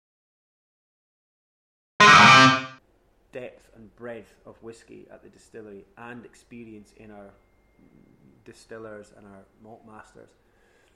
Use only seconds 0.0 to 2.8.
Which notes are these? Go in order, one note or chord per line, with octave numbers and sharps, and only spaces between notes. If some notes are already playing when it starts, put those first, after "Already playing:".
G#3
D3
F2
G#2
C3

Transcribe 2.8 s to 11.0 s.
depth and breadth of whiskey at the distillery and experience in our distillers and our malt masters